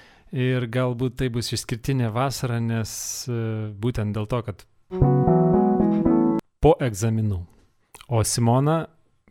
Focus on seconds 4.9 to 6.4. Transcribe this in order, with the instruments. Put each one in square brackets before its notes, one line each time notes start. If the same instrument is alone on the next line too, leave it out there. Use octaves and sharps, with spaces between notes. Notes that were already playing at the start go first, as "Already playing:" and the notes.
Already playing: [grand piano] F#3
[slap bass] C#3 [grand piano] B3 F#4
[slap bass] E3 [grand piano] F#3
[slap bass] G#3 [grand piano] B3 F#4
[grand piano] E3 [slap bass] G#3
[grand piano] A3 C#4 E4 [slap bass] B3